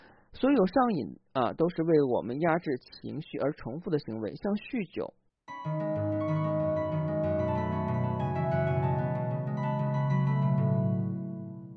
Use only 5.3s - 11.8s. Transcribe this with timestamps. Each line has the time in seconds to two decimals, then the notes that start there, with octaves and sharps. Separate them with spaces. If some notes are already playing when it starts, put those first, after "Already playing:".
5.48 C#4 B5
5.65 D#3
5.80 G#3
5.96 G#2
6.12 B3
6.20 C#6
6.28 D#3 B5
6.36 C#6
6.44 G#3
6.60 F#2
6.76 C#4 B5
6.92 D#3
7.08 G#3
7.23 F#2
7.39 B2 B5
7.48 A5
7.55 A3 B5
7.72 C#4
7.88 B2
7.94 B5
8.03 B3 A5
8.19 C#3 G#5
8.35 E3 E5
8.51 F#2 F#5
8.67 B2 G#5
8.83 G#3 A5
8.98 B3
9.15 B2
9.31 C#3
9.47 G#3
9.57 B5
9.63 B3 A5
9.79 C#3
9.94 C#4 B5
10.10 F#3 B5
10.26 A3 B5
10.42 B2
10.58 A2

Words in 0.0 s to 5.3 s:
所有上瘾啊，都是为我们压制情绪而重复的行为，像酗酒、